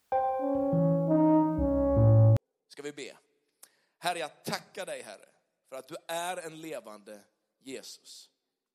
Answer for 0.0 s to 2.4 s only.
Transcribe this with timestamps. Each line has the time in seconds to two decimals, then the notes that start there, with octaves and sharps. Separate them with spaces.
0.12 C5 G5
0.42 C#4
0.73 E3
1.08 D#4
1.58 C2 C#4
1.97 A2